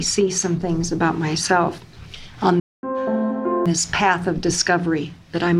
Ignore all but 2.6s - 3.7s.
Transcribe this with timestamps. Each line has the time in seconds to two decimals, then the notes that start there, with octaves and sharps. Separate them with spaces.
2.83 C4
3.07 A3
3.31 C4
3.45 F4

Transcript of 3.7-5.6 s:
this path of discovery that I'm